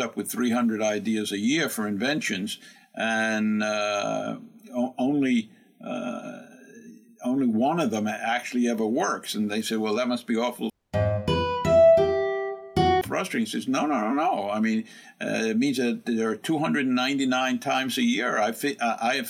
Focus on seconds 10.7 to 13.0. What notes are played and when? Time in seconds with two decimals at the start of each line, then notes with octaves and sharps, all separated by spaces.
10.94 G#2
11.28 B4
11.65 E5
11.97 G4
12.76 F#4